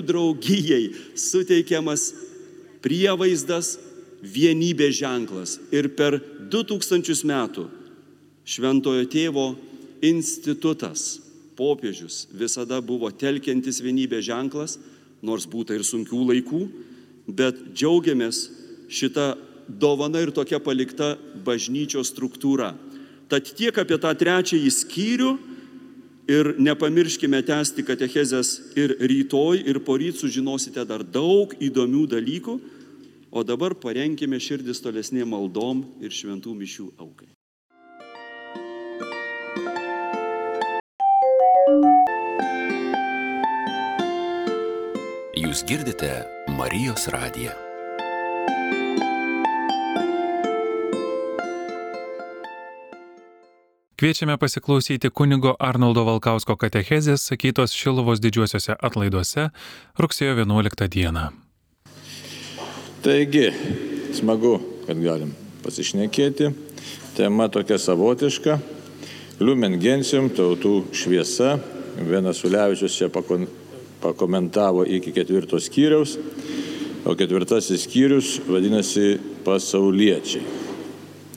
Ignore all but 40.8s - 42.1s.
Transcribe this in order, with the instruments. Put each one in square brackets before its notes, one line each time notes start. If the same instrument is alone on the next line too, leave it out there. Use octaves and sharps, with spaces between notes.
[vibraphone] G5
C5
F#5
C#5
D4
F#5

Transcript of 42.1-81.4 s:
Jūs girdite Marijos radiją. Kviečiame pasiklausyti kunigo Arnoldo Valkausko katechezės sakytos Šilovos didžiuosiuose atlaiduose rugsėjo 11 dieną. Taigi, smagu, kad galim pasišnekėti. Tema tokia savotiška. Lumen gentium, tautų šviesa. Vienas Ulevičius čia pakomentavo iki ketvirto skyriaus, o ketvirtasis skyrius vadinasi pasauliečiai.